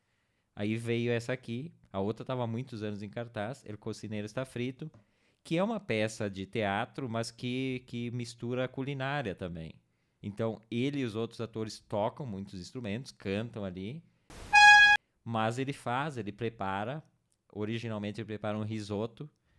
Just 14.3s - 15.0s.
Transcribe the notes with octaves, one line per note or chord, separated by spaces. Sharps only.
G#5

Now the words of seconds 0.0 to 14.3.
Aí veio essa aqui, a outra estava há muitos anos em cartaz, El Cocineiro está frito, que é uma peça de teatro, mas que, que mistura a culinária também. Então, ele e os outros atores tocam muitos instrumentos, cantam ali,